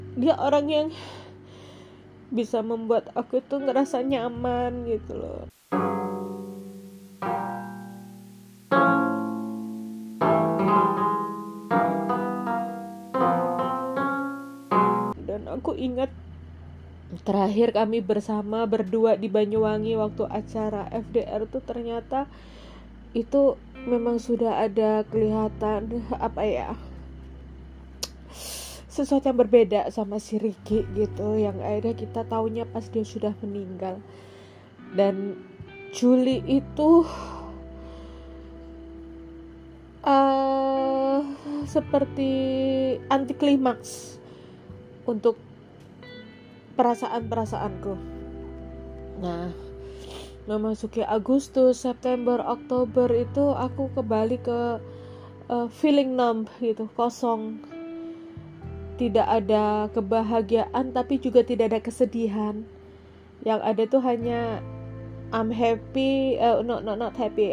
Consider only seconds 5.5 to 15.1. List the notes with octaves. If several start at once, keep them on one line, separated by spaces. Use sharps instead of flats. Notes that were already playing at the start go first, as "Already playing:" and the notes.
G2 D3 F#3 G#4
A#2 G3 G4
A2 F3 C#4
G2 E3 G3 A3
G3
G#3
G3
G#3
G2 E3 G3 A#3
B3
A#3
C4
A#2 F3 B3
C4
C#4
B2 F#3 G#3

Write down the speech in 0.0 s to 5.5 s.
dia orang yang bisa membuat aku tuh ngerasa nyaman gitu loh.